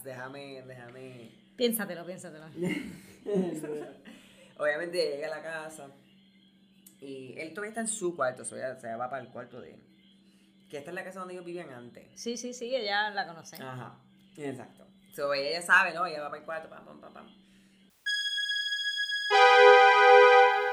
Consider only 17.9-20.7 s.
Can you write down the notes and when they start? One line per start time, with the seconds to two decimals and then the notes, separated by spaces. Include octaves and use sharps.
18.06 G#6
19.30 G#4 B4 G5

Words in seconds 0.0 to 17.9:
Déjame. Déjame. Piénsatelo, piénsatelo. Obviamente llega a la casa. Y él todavía está en su cuarto. O sea, se va para el cuarto de él. Que esta es la casa donde ellos vivían antes. Sí, sí, sí, ella la conoce. Ajá, exacto. So, ella ya sabe, ¿no? Ella va para el cuarto, pam, pam, pam, pam.